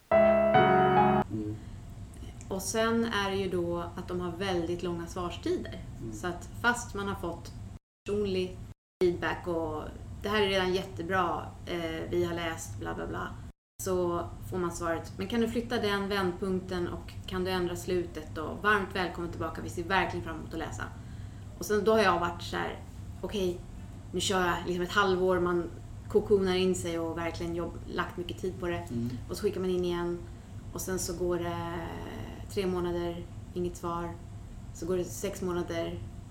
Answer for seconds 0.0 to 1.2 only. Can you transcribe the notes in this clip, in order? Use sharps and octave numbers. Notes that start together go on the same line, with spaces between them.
C#2 E5
C#3 F#3 F#5
C#2 G#5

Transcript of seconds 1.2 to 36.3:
Mm. Och sen är det ju då att de har väldigt långa svarstider. Mm. Så att fast man har fått personlig feedback och det här är redan jättebra, eh, vi har läst, bla bla bla. Så får man svaret, men kan du flytta den vändpunkten och kan du ändra slutet och varmt välkommen tillbaka, vi ser verkligen fram emot att läsa. Och sen då har jag varit så här, okej, nu kör jag liksom ett halvår, man kokonar in sig och verkligen jobb, lagt mycket tid på det. Mm. Och så skickar man in igen och sen så går det tre månader, inget svar. Så går det sex månader,